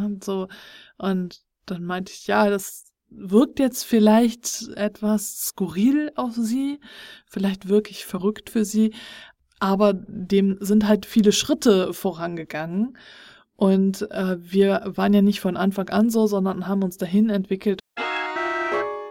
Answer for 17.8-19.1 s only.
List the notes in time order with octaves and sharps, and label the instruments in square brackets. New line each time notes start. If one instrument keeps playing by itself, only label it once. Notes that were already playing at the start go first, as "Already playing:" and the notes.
[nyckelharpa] D#4 F#4 [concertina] F5 [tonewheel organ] G#5 E6 G#6
[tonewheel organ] F4 G5 [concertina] E5
[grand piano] G#4 D5 C#6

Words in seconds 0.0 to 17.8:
Und so. Und dann meinte ich, ja, das wirkt jetzt vielleicht etwas skurril auf sie, vielleicht wirklich verrückt für sie, aber dem sind halt viele Schritte vorangegangen. Und äh, wir waren ja nicht von Anfang an so, sondern haben uns dahin entwickelt